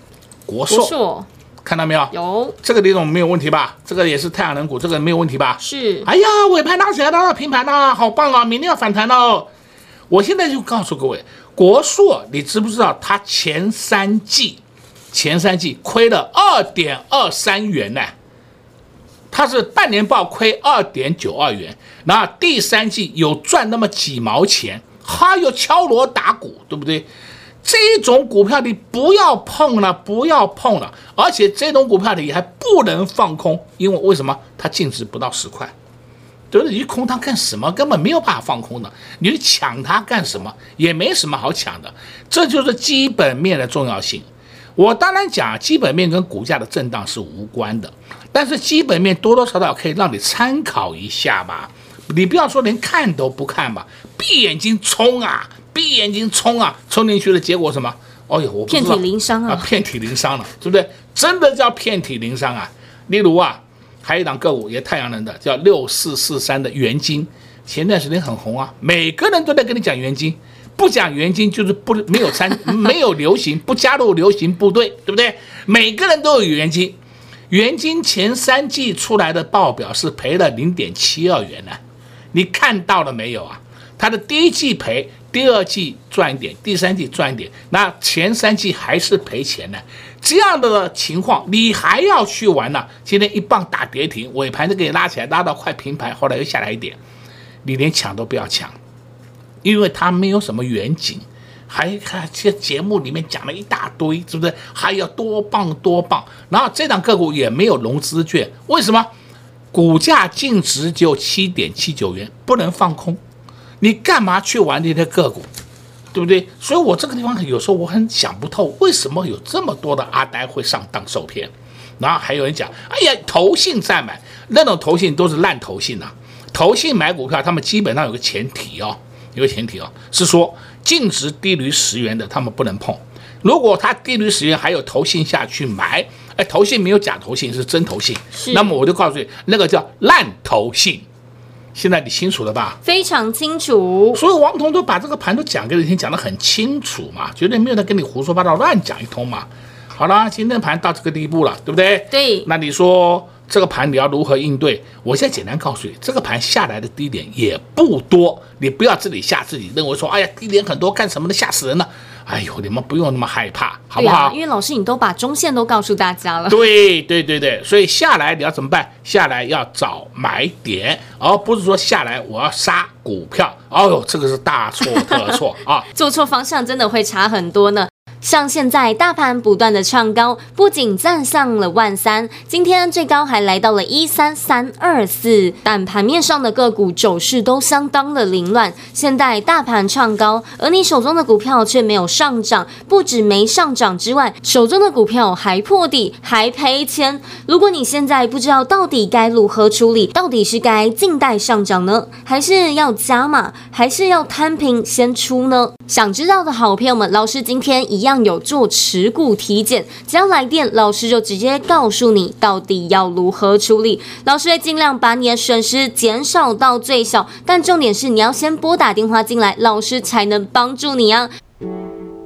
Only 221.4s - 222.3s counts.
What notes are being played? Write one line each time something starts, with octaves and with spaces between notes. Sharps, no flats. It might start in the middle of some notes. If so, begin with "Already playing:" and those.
F#3 E4 G4 A4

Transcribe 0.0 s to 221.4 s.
国硕，国硕看到没有？有这个李总没有问题吧？这个也是太阳能股，这个没有问题吧？是。哎呀，尾盘拉起来了，平盘了，好棒啊！明天要反弹了。我现在就告诉各位，国硕，你知不知道它前三季，前三季亏了二点二三元呢？它是半年报亏二点九二元，那第三季有赚那么几毛钱，还有敲锣打鼓，对不对？这种股票你不要碰了，不要碰了，而且这种股票你还不能放空，因为为什么？它净值不到十块，对不对？你空它干什么？根本没有办法放空的，你抢它干什么？也没什么好抢的，这就是基本面的重要性。我当然讲基本面跟股价的震荡是无关的，但是基本面多多少少可以让你参考一下吧。你不要说连看都不看吧，闭眼睛冲啊！闭眼睛冲啊，冲进去的结果什么？哦呦，我遍体鳞伤啊，啊，遍体鳞伤了，对不对？真的叫遍体鳞伤啊！例如啊，还有一档个股也太阳能的，叫六四四三的元晶，前段时间很红啊，每个人都在跟你讲元晶，不讲元金就是不没有参没有流行，不加入流行部队，对不对？每个人都有元金，元金前三季出来的报表是赔了零点七二元呢，你看到了没有啊？它的第一季赔，第二季赚一点，第三季赚一点，那前三季还是赔钱呢？这样的情况你还要去玩呢、今天一棒打跌停，尾盘就给你拉起来，拉到快平盘，后来又下来一点，你连抢都不要抢，因为它没有什么远景，还看这节目里面讲了一大堆，是不是？还要多棒多棒，然后这档个股也没有融资券，为什么？股价净值就七点七九元，不能放空。你干嘛去玩这些个股，对不对？所以我这个地方有时候我很想不透，为什么有这么多的阿呆会上当受骗？然后还有人讲，哎呀，投信在买，那种投信都是烂投信呐、啊。投信买股票，他们基本上有个前提哦，有个前提哦，是说净值低于十元的，他们不能碰。如果它低于十元，还有投信下去买，哎，投信没有假投信，是真投信，那么我就告诉你，那个叫烂投信。现在你清楚了吧？非常清楚。所以王彤都把这个盘都讲给你听，讲得很清楚嘛，绝对没有在跟你胡说八道乱讲一通嘛。好了，今天盘到这个地步了，对不对？对。那你说这个盘你要如何应对？我现在简单告诉你，这个盘下来的低点也不多，你不要自己吓自己，认为说，哎呀，低点很多干什么的，吓死人了。哎呦，你们不用那么害怕，好不好？啊、因为老师你都把中线都告诉大家了。对对对对，所以下来你要怎么办？下来要找买点，而不是说下来我要杀股票。哦呦，这个是大错特错啊！做错方向真的会差很多呢。像现在大盘不断的创高，不仅站上了万三，今天最高还来到了一三三二四，但盘面上的个股走势都相当的凌乱。现在大盘创高，而你手中的股票却没有上涨，不止没上涨之外，手中的股票还破底，还赔钱。如果你现在不知道到底该如何处理，到底是该静待上涨呢，还是要加码，还是要摊平先出呢？想知道的好朋友们，老师今天一样。有做持股体检，只要来电，老师就直接告诉你到底要如何处理。老师会尽量把你的损失减少到最小，但重点是你要先拨打电话进来，老师才能帮助你啊。